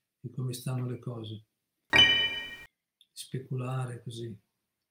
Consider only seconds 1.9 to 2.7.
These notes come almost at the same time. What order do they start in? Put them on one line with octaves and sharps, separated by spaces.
A#6 D7 F#7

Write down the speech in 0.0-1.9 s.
di come stanno le cose,